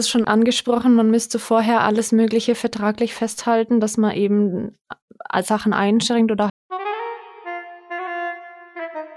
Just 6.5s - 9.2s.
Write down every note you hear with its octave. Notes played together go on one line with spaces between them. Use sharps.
F#4
G4
G#4
A4
A#4
F4
F4
F#4
F4
F4
E4
D#4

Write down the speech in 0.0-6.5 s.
das schon angesprochen, man müsste vorher alles Mögliche vertraglich festhalten, dass man eben Sachen einschränkt oder